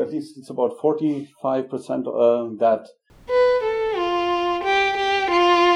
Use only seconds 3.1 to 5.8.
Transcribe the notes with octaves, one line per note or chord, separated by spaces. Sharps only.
B4
A4
F4
G4
G4
F4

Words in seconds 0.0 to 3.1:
At least it's about 45% that